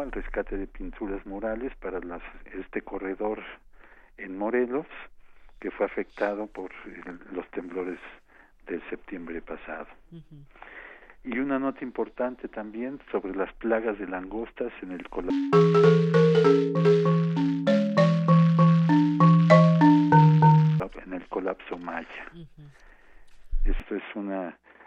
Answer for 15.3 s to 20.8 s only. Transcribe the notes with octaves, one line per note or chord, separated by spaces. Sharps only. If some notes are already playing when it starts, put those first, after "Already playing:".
Already playing: C#4
E3 G#4
G#4
E3 A4
E3 A#4
A4
C#4 G#4
E3
G#4
E3
C#4
G#3 C#5
E3 D5
E3
E3
D4
E3
E3 D#5
D4
D#3
D#3